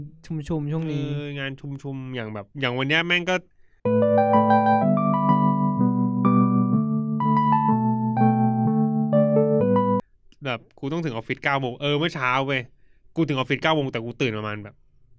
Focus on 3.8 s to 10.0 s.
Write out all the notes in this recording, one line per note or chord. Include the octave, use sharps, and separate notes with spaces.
A2 A3 B4
D5
G5
A2 A3 B5
G5
G5
D3 G3 B3 E5
D6
B5
D3 G3 B3 B5
B2 G3 B3
B2 G3 B3 D6
D3 A3
D3 A3 B5
B5
A5
B2 A3
B2 A3 G5
D3 A3
D3 A3 D5
A4
A2 G3 B3 B4
B5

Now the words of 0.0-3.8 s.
ชุมชุมๆช่วงนี้เอองานชุมๆอย่างแบบ อย่างวันเนี้ยแม่งก็